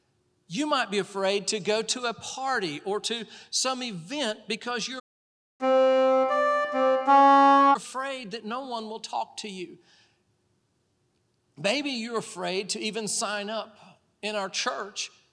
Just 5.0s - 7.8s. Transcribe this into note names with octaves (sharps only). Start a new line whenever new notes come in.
C4
D5
C4
C#4